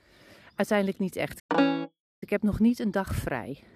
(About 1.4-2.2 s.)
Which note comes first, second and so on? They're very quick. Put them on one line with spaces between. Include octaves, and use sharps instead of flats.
D#3 E3 C#4